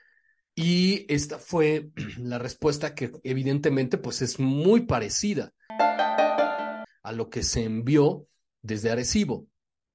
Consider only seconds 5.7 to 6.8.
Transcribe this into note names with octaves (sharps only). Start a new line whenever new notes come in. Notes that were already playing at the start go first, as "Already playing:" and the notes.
Already playing: A3
D4 F5 A5
A3 D#5 G5
D4 D#5 G5
D4 D5 F5
A3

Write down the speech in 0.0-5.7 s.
Y esta fue la respuesta que evidentemente pues es muy parecida